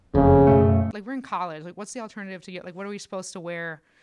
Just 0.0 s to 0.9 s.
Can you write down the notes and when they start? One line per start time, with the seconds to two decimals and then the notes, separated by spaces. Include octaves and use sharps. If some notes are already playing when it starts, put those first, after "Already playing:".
0.15 F#1 F2 C#3
0.47 F#2 B2 A3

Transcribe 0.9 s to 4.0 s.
Like, we're in college. Like, what's the alternative to yoga? Like, what are we supposed to wear